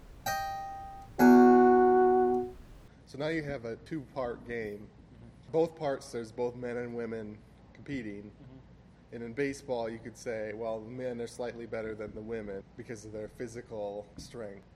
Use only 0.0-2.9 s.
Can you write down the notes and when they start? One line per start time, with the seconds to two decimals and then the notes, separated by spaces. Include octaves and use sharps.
0.26 D#5 G5
1.19 E2 F#4 G#5